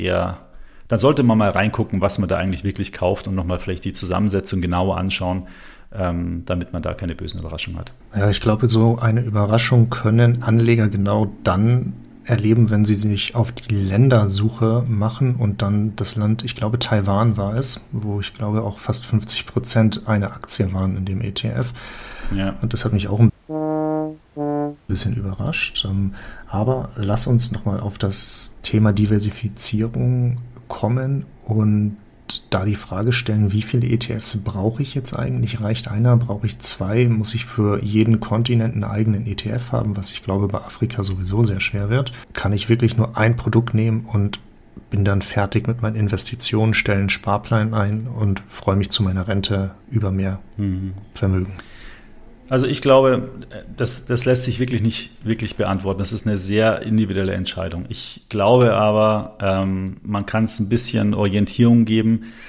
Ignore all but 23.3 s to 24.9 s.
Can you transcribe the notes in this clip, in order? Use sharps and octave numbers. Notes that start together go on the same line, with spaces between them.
D#3
D3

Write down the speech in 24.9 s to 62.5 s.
bisschen überrascht. Ähm, aber lass uns nochmal auf das Thema Diversifizierung kommen und da die Frage stellen, wie viele ETFs brauche ich jetzt eigentlich? Reicht einer? Brauche ich zwei? Muss ich für jeden Kontinent einen eigenen ETF haben, was ich glaube bei Afrika sowieso sehr schwer wird? Kann ich wirklich nur ein Produkt nehmen und bin dann fertig mit meinen Investitionen, stelle einen Sparplan ein und freue mich zu meiner Rente über mehr mhm. Vermögen? Also ich glaube, das, das lässt sich wirklich nicht wirklich beantworten. Das ist eine sehr individuelle Entscheidung. Ich glaube aber, ähm, man kann es ein bisschen Orientierung geben,